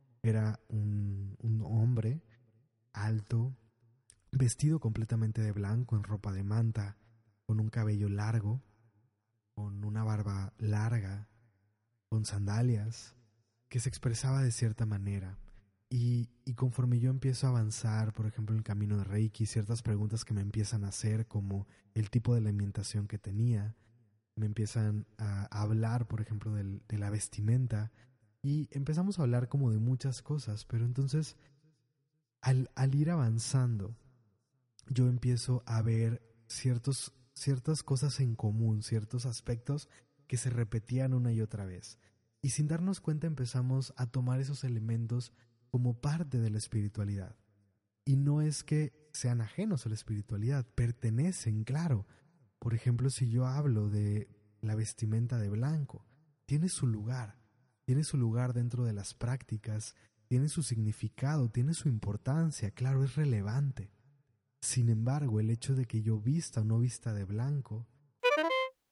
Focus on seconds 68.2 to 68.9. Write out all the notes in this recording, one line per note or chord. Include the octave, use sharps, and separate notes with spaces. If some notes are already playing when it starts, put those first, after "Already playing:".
B4
D5
D#4
E4
C5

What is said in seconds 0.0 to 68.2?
era un, un hombre alto, vestido completamente de blanco, en ropa de manta, con un cabello largo, con una barba larga, con sandalias, que se expresaba de cierta manera. Y, y, conforme yo empiezo a avanzar, por ejemplo, en el camino de Reiki, ciertas preguntas que me empiezan a hacer, como el tipo de alimentación que tenía, me empiezan a, hablar, por ejemplo, de la vestimenta, y empezamos a hablar como de muchas cosas, pero entonces, al, al ir avanzando, yo empiezo a ver ciertos, ciertas cosas en común, ciertos aspectos que se repetían una y otra vez. Y sin darnos cuenta empezamos a tomar esos elementos como parte de la espiritualidad. Y no es que sean ajenos a la espiritualidad, pertenecen, claro. Por ejemplo, si yo hablo de la vestimenta de blanco, tiene su lugar, tiene su lugar dentro de las prácticas, tiene su significado, tiene su importancia, claro, es relevante. Sin embargo, el hecho de que yo vista o no vista de blanco